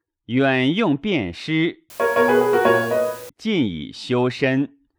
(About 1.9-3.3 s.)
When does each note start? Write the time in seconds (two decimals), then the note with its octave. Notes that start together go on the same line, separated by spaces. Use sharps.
2.00 A#4 C#5
2.16 B2 A#4 C#5
2.28 G#4 B4
2.41 G#4
2.53 F#4 A#4
2.65 A#2 A#4 C#5
2.91 B4 D#5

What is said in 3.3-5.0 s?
近以修身，